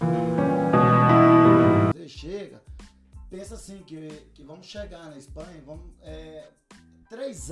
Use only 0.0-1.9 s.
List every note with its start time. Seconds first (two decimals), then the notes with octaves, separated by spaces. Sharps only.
0.01 A#2 E3
0.38 G3 C#4
0.73 B2 G#3
0.91 B3
1.09 A#3 E4
1.45 A#2 G3
1.63 G#2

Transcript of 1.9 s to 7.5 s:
vezes chega, pensa assim, que, que vamos chegar na Espanha, vamos. é, três